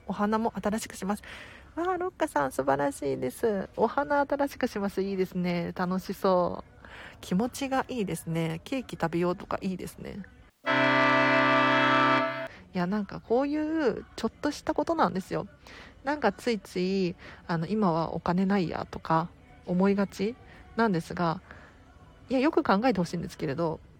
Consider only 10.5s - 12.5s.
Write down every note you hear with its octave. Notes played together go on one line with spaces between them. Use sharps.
C3 D4 E4 E5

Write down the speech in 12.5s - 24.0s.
いや、なんかこういうちょっとしたことなんですよ。なんかついつい、あの、今はお金ないやとか思いがちなんですが、いや、よく考えてほしいんですけれど、